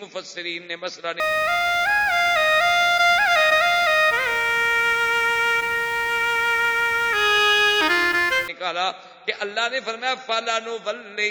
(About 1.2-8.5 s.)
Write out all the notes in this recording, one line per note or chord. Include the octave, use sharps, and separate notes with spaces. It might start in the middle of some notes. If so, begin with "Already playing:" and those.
Already playing: D#5
F5
G#5
F5
D#5
F5
F5
G#5
F5
D#5
D#5
F5
D#5
A#4
C5
A#4
A#4
G#4
D#4
F4
F4
C5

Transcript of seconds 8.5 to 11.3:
نکالا کہ اللہ نے فرمایا فالانو